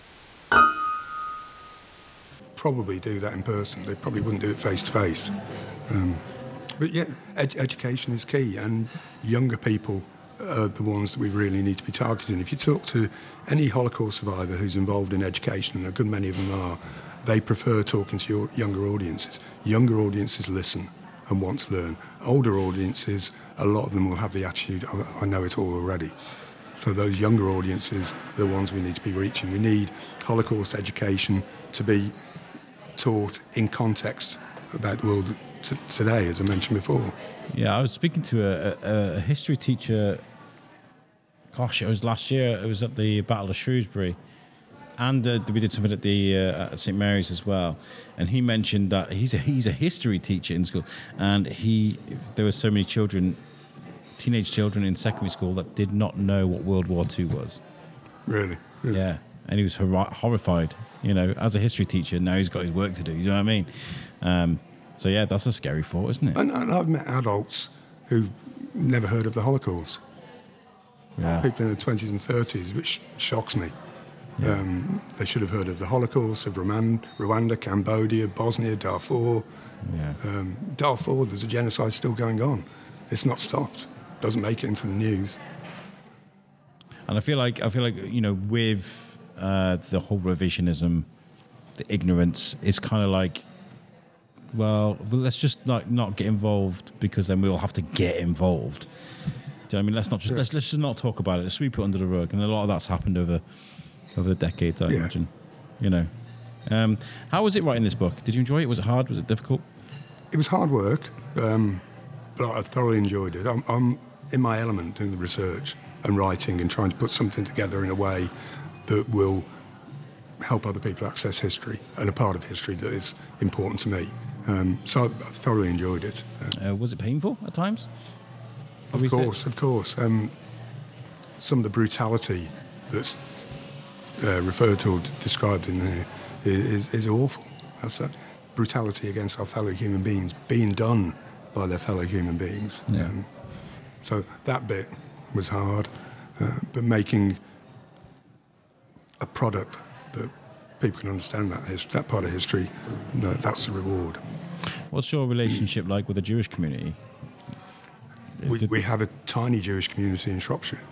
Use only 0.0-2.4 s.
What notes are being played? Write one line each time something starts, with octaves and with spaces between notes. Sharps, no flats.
D#6 F6 F#6